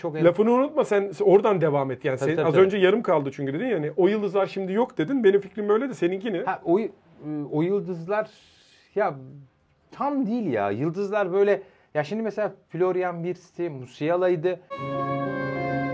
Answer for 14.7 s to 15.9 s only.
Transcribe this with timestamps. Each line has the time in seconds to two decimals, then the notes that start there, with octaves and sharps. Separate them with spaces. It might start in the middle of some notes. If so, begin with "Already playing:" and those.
Already playing: C#5
14.78 C#3
14.94 F4
15.09 C#4
15.24 G3 C5
15.40 C#3
15.56 F4
15.70 C#4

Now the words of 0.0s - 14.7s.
Çok Lafını unutma sen oradan devam et. Yani Tabii, senin tabii, az tabii. önce yarım kaldı çünkü dedin yani o yıldızlar şimdi yok dedin. Benim fikrim öyle de seninki ne? Ha, o, e, o yıldızlar ya tam değil ya. Yıldızlar böyle ya şimdi mesela Florian Wirtz'ti, Musiala'ydı.